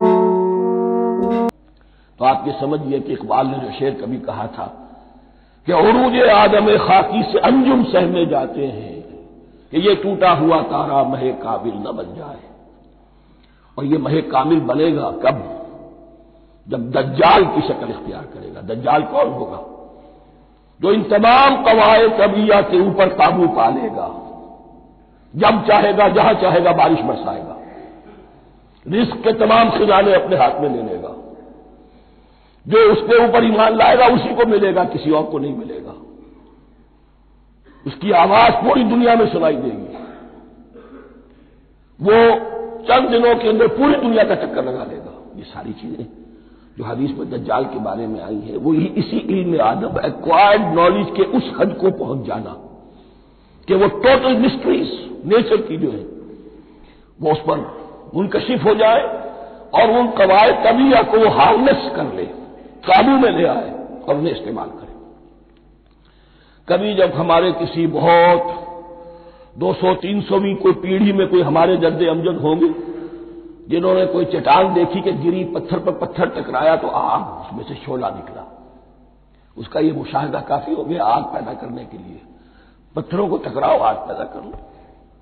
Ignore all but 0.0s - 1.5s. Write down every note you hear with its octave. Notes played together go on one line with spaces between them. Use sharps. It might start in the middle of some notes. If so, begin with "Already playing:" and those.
Already playing: F#3 A3
A#3
G3 A#3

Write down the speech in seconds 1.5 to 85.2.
तो आप ये समझिए कि इकबाल ने जो शेर कभी कहा था कि अरूज आदम खाकी से अंजुम सहमे जाते हैं कि ये टूटा हुआ तारा महे काबिल न बन जाए। और ये महे कामिल बनेगा कब? जब दज्जाल की शक्ल इख्तियार करेगा। दज्जाल कौन होगा? जो इन तमाम कवाए तबिया के ऊपर काबू पा लेगा। जब चाहेगा, जहाँ चाहेगा, बारिश बरसाएगा। रिस्क के तमाम खजाने अपने हाथ में ले लेगा। जो उसके ऊपर ईमान लाएगा, उसी को मिलेगा, किसी और को नहीं मिलेगा। उसकी आवाज़ पूरी दुनिया में सुनाई देगी। वो चंद दिनों के अंदर पूरी दुनिया का चक्कर लगा देगा ये सारी चीज़ें जो हदीस में दज्जाल के बारे में आई है, वो इसी इल्म आदम एक्वायर्ड नॉलेज के उस हद को पहुँच जाना कि वो टोटल मिस्ट्रीज नेचर की जो है, वो उस पर मुनकशिफ हो जाए और उन कवायद तबिया को वो हार्नेस कर ले, काबू में ले आए और उन्हें इस्तेमाल करे। कभी जब हमारे किसी बहुत 200-300वीं कोई पीढ़ी में कोई हमारे जद्दे अमजद होंगे जिन्होंने कोई चट्टान देखी कि गिरी पत्थर पर पत्थर टकराया तो आग उसमें से शोला निकला। उसका ये मुशाहिदा काफ़ी हो गया आग पैदा करने के लिए। पत्थरों को टकराओ, आग पैदा कर लो।